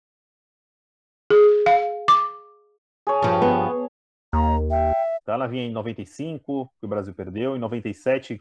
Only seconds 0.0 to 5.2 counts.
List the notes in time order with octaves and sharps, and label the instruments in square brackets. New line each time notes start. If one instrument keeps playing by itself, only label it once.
[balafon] G#4
F5
D6
[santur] G#4 C#5 A5
[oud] G2 F3
[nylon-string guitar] B3
[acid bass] D#2 [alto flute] A#3 [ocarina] A#5
[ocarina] E5 [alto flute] G5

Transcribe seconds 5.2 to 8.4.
Então ela vinha em 95, que o Brasil perdeu, em 97